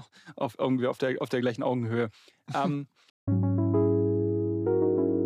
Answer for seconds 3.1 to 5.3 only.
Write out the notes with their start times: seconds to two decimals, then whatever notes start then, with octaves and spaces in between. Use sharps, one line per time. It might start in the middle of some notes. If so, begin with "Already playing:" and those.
3.27 G#2 C#4
3.32 F#3
3.43 C#4
3.58 C#4 E4
3.73 E4 G#4
4.66 F#4 A#4
4.82 D#4 F#4
4.98 C#4 E4